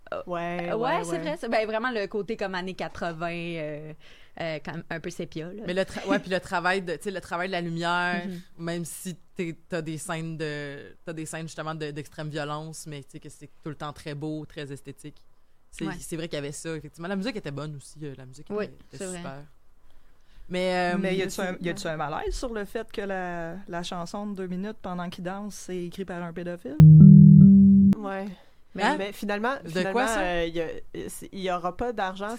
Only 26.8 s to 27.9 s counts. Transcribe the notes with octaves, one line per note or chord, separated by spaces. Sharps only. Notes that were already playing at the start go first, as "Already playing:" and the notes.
Already playing: D#3
G3
G3